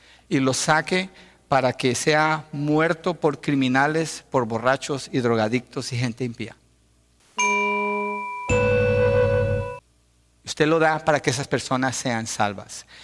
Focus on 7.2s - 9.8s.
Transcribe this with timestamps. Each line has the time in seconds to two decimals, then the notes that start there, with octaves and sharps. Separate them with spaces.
7.39 G#3 B5 D7
8.49 F#1 G#2 A3 B4 C#5 E7